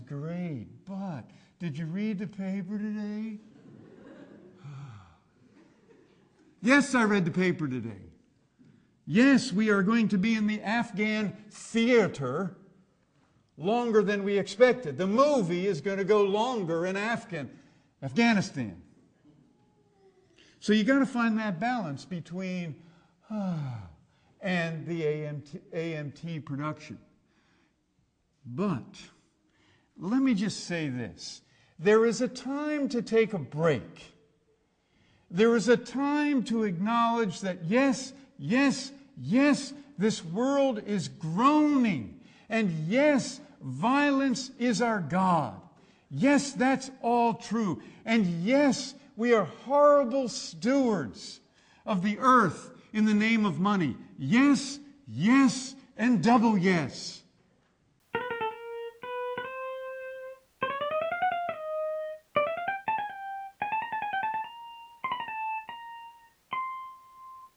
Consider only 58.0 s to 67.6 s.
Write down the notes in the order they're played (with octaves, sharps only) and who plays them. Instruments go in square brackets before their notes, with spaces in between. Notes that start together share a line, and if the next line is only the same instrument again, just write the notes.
[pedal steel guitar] A#4
B4
A#4
A4
A#4
B4
B4
C5
C5
C#5
D5
D#5
E5
F5
F#5
F5
E5
D#5
D5
E5
F5
G5
A5
G#5
G5
G#5
A5
A#5
A5
G#5
G5
A5
A5
A#5
C6
B5
A#5
A5
A#5
C6